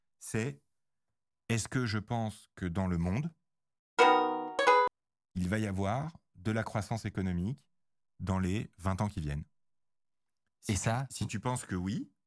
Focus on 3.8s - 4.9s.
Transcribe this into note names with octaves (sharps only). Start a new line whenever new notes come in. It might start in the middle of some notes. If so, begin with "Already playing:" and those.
D#3 F#3 B3 F#4 A#4
C#5
G#4 B4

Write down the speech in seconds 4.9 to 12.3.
il va y avoir de la croissance économique dans les 20 ans qui viennent. Et ça Si tu penses que oui,